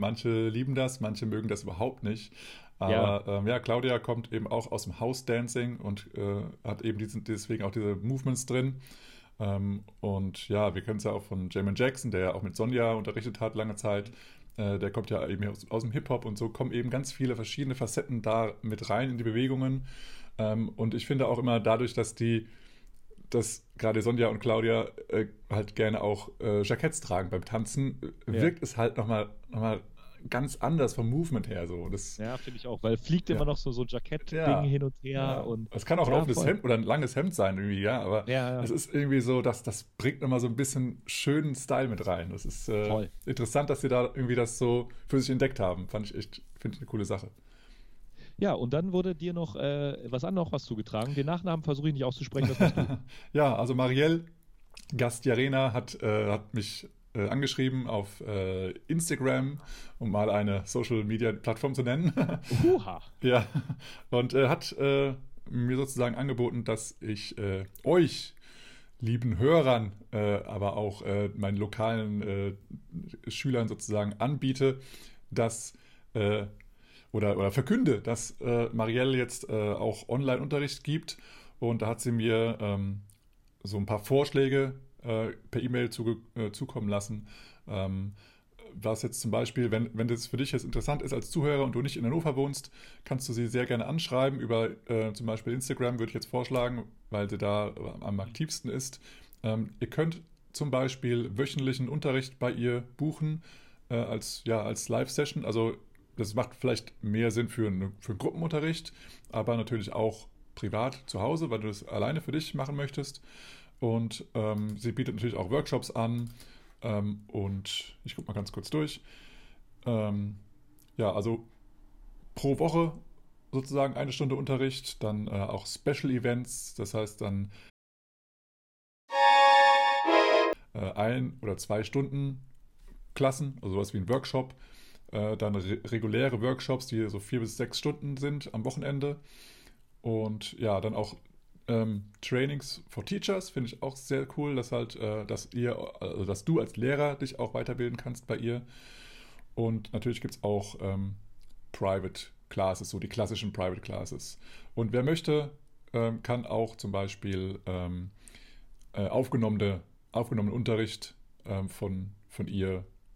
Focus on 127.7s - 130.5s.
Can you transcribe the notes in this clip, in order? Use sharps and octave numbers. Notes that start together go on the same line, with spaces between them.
C#5 G#5 A#5 C#6 A6
E4 F4 G#4 A#4 C5 D#5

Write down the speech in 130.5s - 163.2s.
äh, ein oder zwei Stunden Klassen, also sowas wie ein Workshop, äh, dann re reguläre Workshops, die so vier bis sechs Stunden sind am Wochenende und ja, dann auch ähm, Trainings for Teachers finde ich auch sehr cool, dass halt, äh, dass ihr, also dass du als Lehrer dich auch weiterbilden kannst bei ihr. Und natürlich gibt es auch ähm, Private Classes, so die klassischen Private Classes. Und wer möchte, ähm, kann auch zum Beispiel ähm, äh, aufgenommene, aufgenommenen Unterricht äh, von, von ihr